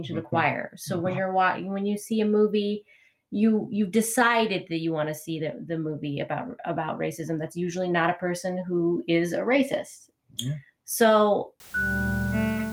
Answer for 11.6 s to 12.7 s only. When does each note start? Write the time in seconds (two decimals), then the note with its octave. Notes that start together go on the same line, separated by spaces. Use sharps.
11.74 D2 A#2 G3 F#6
12.32 A3